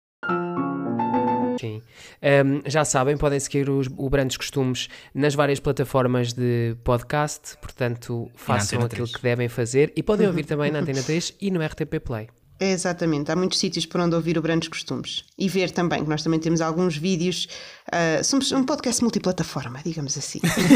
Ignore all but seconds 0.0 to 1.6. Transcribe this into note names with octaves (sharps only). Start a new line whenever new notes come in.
F6
F3 E6
C#3 C#6
A#2
A5
B3 A5
A5
B3